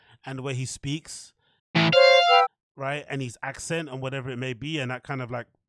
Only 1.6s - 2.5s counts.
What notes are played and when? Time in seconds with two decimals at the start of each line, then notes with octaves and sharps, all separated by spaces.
1.76 A2 E3
1.93 C5 C#5 F5
2.28 B4 G5 E6